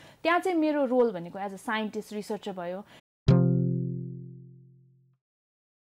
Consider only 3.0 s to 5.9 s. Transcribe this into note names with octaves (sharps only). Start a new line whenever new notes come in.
C3 F3